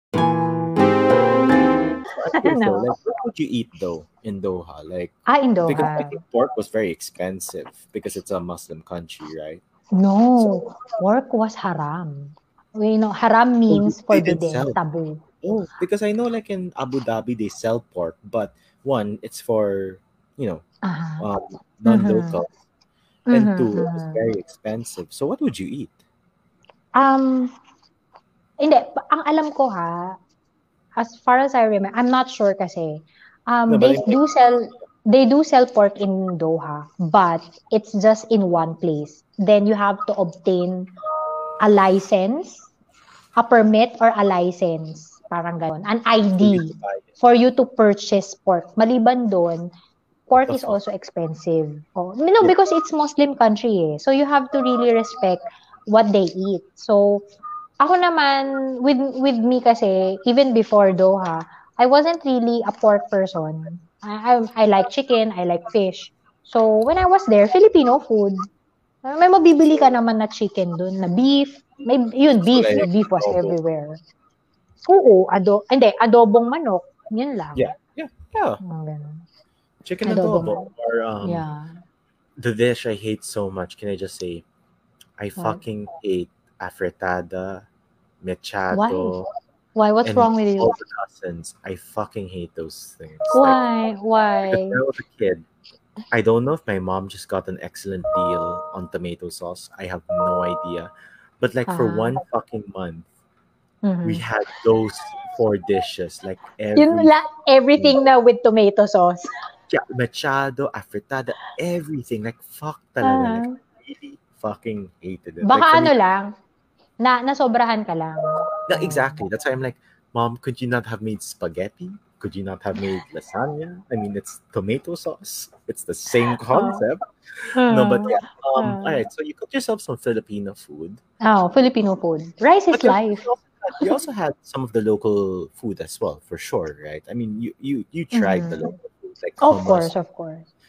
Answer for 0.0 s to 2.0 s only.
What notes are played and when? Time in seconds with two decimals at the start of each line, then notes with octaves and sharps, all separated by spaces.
0.14 A#2 E3 B4 G#5
0.76 G#2 C4 D#4 G4 G#4
1.10 A#2 D3 B4 C5
1.49 D#2 E3 A#3 G#5 A6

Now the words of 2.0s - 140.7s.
I'm curious know. like, what would you eat though in Doha? Like, ah, in because I Doha. think pork was very expensive because it's a Muslim country, right? No. pork was haram. You know, haram means they forbidden, sell. taboo. Oh, because I know like in Abu Dhabi they sell pork, but one, it's for you know Ah. um, non-local, Mhm, and two, it's very expensive. So what would you eat? Um, hindi. Ang alam ko ha, as far as I remember, I'm not sure kasi. Um, they do sell, they do sell pork in Doha, but it's just in one place. Then you have to obtain a license, a permit or a license, parang ganon, an ID for you to purchase pork. Maliban doon, pork is also expensive. Oh, you know, because it's Muslim country eh. So you have to really respect what they eat. So ako naman with with me kasi even before Doha, I wasn't really a pork person. I I, I like chicken, I like fish. So when I was there, Filipino food. May mabibili ka naman na chicken doon, na beef. May yun beef, like beef was adobo. everywhere. Oo, ado, hindi, adobong manok. Yun lang. Yeah, yeah, yeah. Mga ganun. Chicken Adobo adobo or um, yeah. the dish I hate so much. Can I just say, I What? fucking hate afritada, mechado, Why? What's wrong with you? cousins. I fucking hate those things. Why? Like, Why? when I was a kid, I don't know if my mom just got an excellent deal on tomato sauce. I have no idea. But like for Ah. one fucking month, Mhm. we had those four dishes. Like every Yun la, everything na with tomato sauce. yeah, machado, afritada, everything. Like fuck talaga. Ah. Like really fucking hated it. Baka like, ano lang, na nasobrahan ka lang. Yeah, exactly. That's why I'm like, Mom, could you not have made spaghetti? Could you not have made lasagna? I mean, it's tomato sauce. It's the same concept. No, but yeah. Um, Ah. all right. So you cook yourself some Filipino food. Oh, Filipino food. Rice is But life. You also, had, you also had some of the local food as well, for sure, right? I mean, you you you tried the Mhm. local food, like Of course, of course.